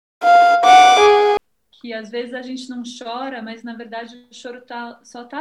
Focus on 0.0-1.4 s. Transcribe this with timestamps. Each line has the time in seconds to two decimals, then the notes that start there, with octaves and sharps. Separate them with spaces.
0.24 F5
0.64 F#5 D6
1.00 G#4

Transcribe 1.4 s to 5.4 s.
que às vezes a gente não chora, mas na verdade o choro tá, só tá